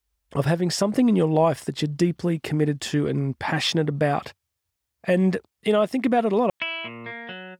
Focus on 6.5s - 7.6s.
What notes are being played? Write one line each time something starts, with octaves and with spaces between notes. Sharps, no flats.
E4
A#2
A#3
F#3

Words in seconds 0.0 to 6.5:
of having something in your life that you're deeply committed to and passionate about. And, you know, I think about it a lot.